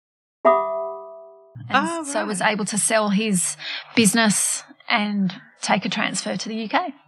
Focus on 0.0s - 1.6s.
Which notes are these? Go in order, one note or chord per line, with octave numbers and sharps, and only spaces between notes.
G4 E5 F#5 B5 D6 D#6